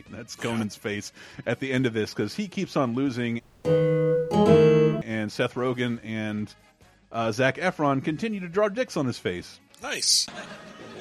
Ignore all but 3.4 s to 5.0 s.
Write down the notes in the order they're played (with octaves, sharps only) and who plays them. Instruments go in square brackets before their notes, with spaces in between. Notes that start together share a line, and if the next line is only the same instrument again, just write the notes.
[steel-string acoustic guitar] D#3 [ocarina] B4
[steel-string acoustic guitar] G#3 G#4
[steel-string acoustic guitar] D#3 A3 E4 [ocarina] A#4